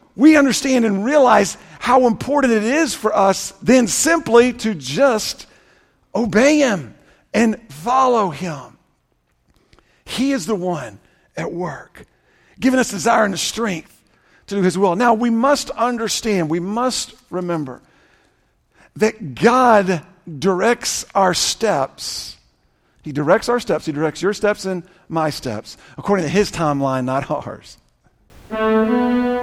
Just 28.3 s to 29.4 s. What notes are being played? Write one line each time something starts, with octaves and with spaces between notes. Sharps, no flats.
A3
B3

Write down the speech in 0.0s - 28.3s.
we understand and realize how important it is for us then simply to just obey Him and follow Him. He is the one at work, giving us desire and the strength to do His will. Now, we must understand, we must remember that God directs our steps. He directs our steps. He directs your steps and my steps according to His timeline, not ours.